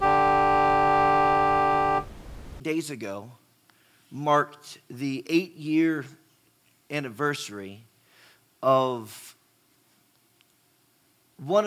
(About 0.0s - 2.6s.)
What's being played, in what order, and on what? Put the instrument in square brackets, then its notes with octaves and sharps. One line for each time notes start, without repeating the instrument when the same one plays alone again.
[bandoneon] D3 G4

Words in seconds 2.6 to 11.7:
days ago marked the eight year anniversary of one